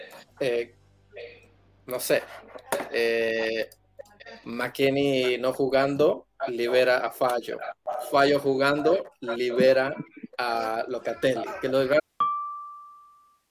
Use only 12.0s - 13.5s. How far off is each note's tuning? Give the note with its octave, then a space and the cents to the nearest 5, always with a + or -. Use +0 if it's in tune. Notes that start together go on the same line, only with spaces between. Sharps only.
D6 -5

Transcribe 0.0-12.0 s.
eh, no sé, eh, McKinney no jugando, libera a Fallo. Fallo jugando, libera a Locatelli, que lo